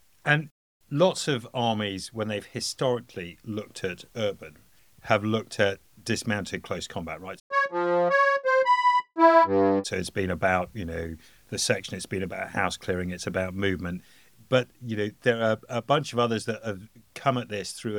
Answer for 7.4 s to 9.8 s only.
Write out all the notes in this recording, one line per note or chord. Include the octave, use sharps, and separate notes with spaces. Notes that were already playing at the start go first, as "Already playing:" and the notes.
C#5
F3
C#5
C5
B5
E4
G2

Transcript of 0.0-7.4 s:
And lots of armies, when they've historically looked at urban, have looked at dismounted close combat, right?